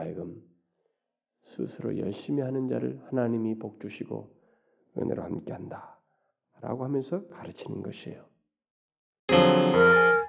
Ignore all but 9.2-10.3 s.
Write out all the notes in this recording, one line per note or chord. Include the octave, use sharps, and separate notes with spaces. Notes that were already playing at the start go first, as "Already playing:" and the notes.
D3 F3 F#3 C4 G#4
F2 A#4
G#5 A6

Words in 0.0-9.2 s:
하여금 스스로 열심히 하는 자를 하나님이 복 주시고 은혜로 함께 한다라고 하면서 가르치는 것이에요.